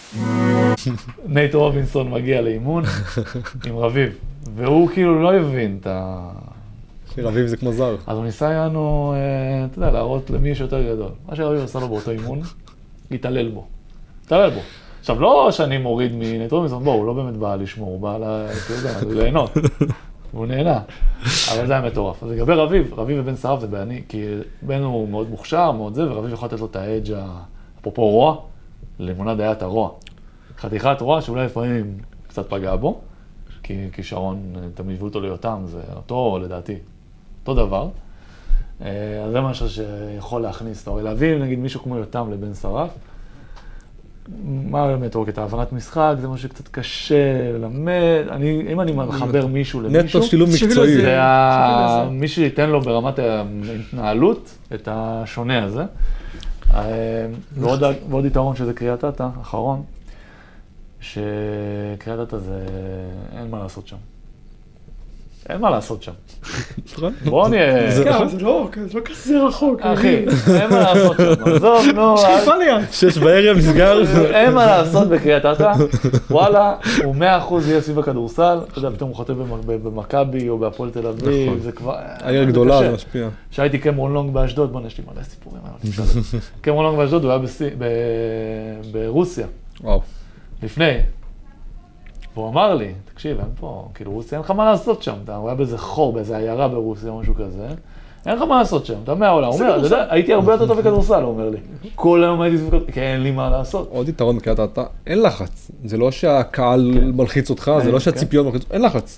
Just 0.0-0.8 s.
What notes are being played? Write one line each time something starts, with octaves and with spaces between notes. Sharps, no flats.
A2 F#3 B3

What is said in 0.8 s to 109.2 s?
נייט רובינסון מגיע לאימון עם רביב, והוא כאילו לא הבין את ה... רביב זה כמו זר. אז הוא ניסה לנו, אה, אתה יודע, להראות למי יש יותר גדול. מה שרביב עשה לו באותו אימון, להתעלל בו. להתעלל בו. עכשיו, לא שאני מוריד מנט רובינסון, בוא, הוא לא באמת בא לשמור, הוא בא ל- אתה יודע, ליהנות. והוא נהנה. אבל זה היה מטורף. אז לגבי רביב, רביב ובן שרף זה בעני, כי בן הוא מאוד מוכשר, מאוד זה, ורביב יכול לתת לו את האדג' אפרופו רוע, לימונד היה את הרוע. חתיכת רוע שאולי לפעמים קצת פגע בו, כי כישרון, תמיד הביאו אותו ליותם, זה אותו לדעתי, אותו דבר. אה, אז זה משהו שיכול להכניס, אתה רואה, להביא נגיד מישהו כמו יותם לבן שרף, מה באמת, אוקיי, את ההבנת משחק, זה משהו שקצת קשה ללמד, אני, אם אני מחבר מישהו למישהו, נטו שילוב מקצועי. זה-. מי שייתן לו ברמת ההתנהלות את השונה הזה. אה, ועוד, ועוד יתרון שזה קריית אתא, אחרון, שקריית אתא זה, אין מה לעשות שם. אין מה לעשות שם. נכון? בואו נהיה, זה- כן, זה לא זה לא כזה רחוק. אחי. אין מה לעשות שם, עזוב, נו, חיפה ליד. שש בערב נסגר. אין מה לעשות בקריית אתא, וואלה, הוא מאה אחוז יהיה סביב הכדורסל, אתה יודע, פתאום הוא חוטא במ- במכבי או בהפועל תל אביב, נכון. זה כבר... העיר גדולה. זה משפיע. כשהייתי קמרון לונג באשדוד, בוא'נה, יש לי מלא סיפורים. קמרון לונג באשדוד, הוא היה ברוסיה, וואו. לפני. והוא אמר לי, תקשיב, אין פה, כאילו רוסיה, אין לך מה לעשות שם, אתה הוא היה באיזה חור, באיזה עיירה ברוסיה, משהו כזה, אין לך מה לעשות שם, אתה מהעולם. הוא אומר, אתה יודע, הייתי הרבה יותר טוב בכדורסל, הוא אומר לי. כל היום הייתי סביב כדורסל, כי אין לי מה לעשות. עוד יתרון בקריית אתא, אין לחץ. זה לא שהקהל כן. מלחיץ אותך, זה אין, לא כן. שהציפיות מלחיצות, אין לחץ.